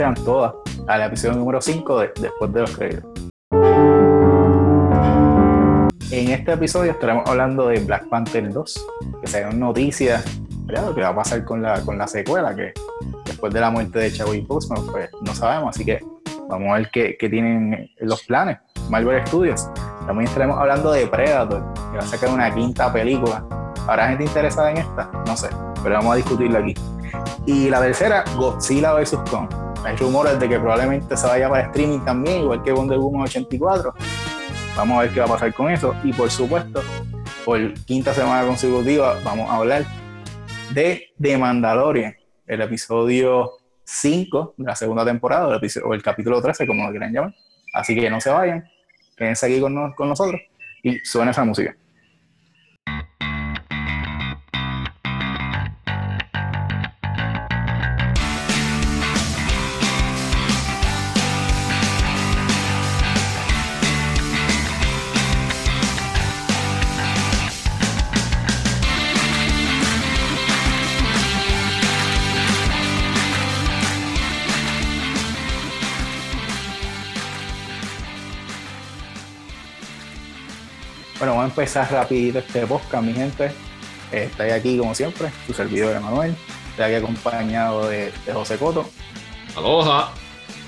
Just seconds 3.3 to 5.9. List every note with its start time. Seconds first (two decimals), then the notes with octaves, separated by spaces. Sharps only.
3.52 F#2 A4
3.62 G4
3.73 D3 A4
3.99 G3
4.21 F#2
4.44 F#2
4.67 D3
4.91 D2
5.13 D3
5.36 G3
5.60 D2